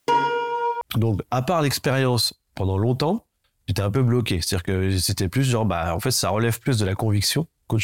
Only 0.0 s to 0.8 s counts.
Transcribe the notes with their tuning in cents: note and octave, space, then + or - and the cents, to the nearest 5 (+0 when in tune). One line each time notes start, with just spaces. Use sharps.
A#4 +30